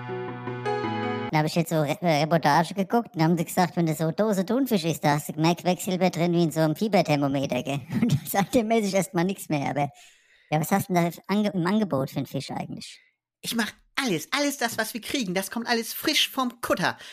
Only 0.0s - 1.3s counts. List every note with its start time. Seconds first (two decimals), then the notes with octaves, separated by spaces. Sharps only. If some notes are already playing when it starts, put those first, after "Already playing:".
Already playing: B2
0.09 F#3
0.28 B2
0.47 B2
0.65 B3 G#4
0.83 A2
1.03 B3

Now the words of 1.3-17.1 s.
Da habe ich jetzt so Re äh, Reportage geguckt und haben sie gesagt, wenn das so Dose Thunfisch ist, da hast du mehr Quecksilber drin wie in so einem Fieberthermometer, gell? Und seitdem esse ich erstmal nichts mehr. Aber ja, was hast du denn da ange im Angebot für einen Fisch eigentlich? Ich mache alles, alles das, was wir kriegen, das kommt alles frisch vom Kutter.